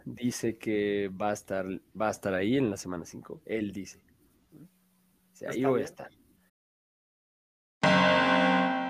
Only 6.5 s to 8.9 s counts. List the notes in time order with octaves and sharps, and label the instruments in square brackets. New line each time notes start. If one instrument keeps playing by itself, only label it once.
[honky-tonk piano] F#1 [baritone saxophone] C4